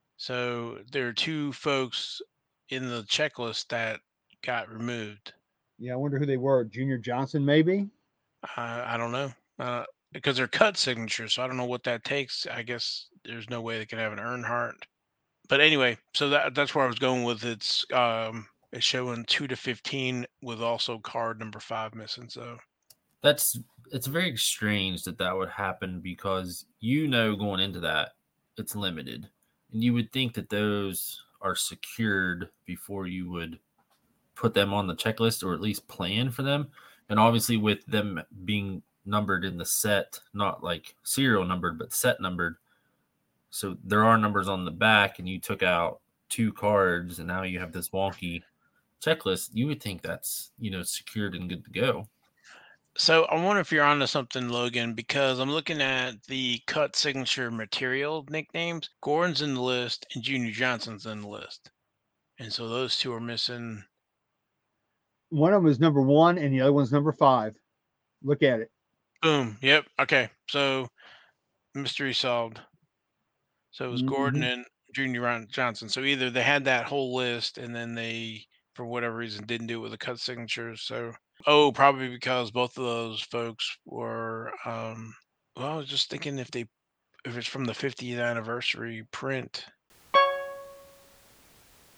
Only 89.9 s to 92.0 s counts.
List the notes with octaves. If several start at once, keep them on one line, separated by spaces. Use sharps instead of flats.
C#5 C#6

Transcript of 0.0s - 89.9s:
So there are two folks in the checklist that got removed. Yeah, I wonder who they were. Junior Johnson, maybe. Uh, I don't know uh, because they're cut signatures. So I don't know what that takes. I guess there's no way they can have an Earnhardt. But anyway, so that that's where I was going with it's um it's showing two to fifteen with also card number five missing. So That's it's very strange that that would happen because you know going into that it's limited, and you would think that those are secured before you would put them on the checklist or at least plan for them. And obviously, with them being numbered in the set, not like serial numbered, but set numbered, so there are numbers on the back, and you took out two cards, and now you have this wonky checklist. You would think that's you know secured and good to go. So I wonder if you're onto something, Logan, because I'm looking at the cut signature material nicknames. Gordon's in the list and Junior Johnson's in the list. And so those two are missing. One of them is number one, and the other one's number five. Look at it. Boom. Yep. Okay. So mystery solved. So it was Gordon mm-hmm. and Junior Johnson. So either they had that whole list and then they, for whatever reason, didn't do it with the cut signatures. So, oh, probably because both of those folks were, um, well, I was just thinking if they, if it's from the 50th anniversary print